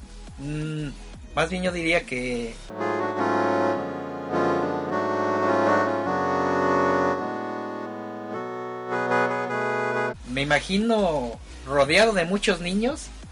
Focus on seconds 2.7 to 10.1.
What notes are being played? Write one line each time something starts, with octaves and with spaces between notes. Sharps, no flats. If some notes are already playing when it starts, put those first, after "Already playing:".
Already playing: G#2 F#3 A3
F4 G#4
D4 F#4
C#4 F4
F#2 D3 F3 G#3 B3
C#4 F4
D4
G#2 F#3 A3 D4 F#4
D4
C#4 F4
D4 F#4
C#4 F4
F#2 C#3 F#3 B3 D4 F#4
A2 G#3 B3
B2 F#3 B3 F#4 A4
G#4 B4
G#4 B4
G#4 B4
B2 A3 G#4 B4
G#4